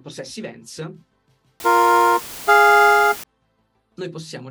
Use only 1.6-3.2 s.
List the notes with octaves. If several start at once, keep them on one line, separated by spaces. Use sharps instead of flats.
F4 A#4
G#4 F5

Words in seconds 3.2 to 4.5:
noi possiamo